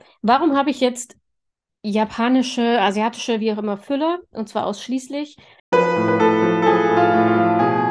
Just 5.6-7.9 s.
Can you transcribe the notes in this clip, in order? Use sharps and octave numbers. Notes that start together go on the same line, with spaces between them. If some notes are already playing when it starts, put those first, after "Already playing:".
F3 B4
A2
B4
A2 A4
F3
A4
F3 G#4
A2
F4
A2
F4
F3
B2 G#4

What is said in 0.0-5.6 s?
warum habe ich jetzt japanische, asiatische, wie auch immer Füller? Und zwar ausschließlich,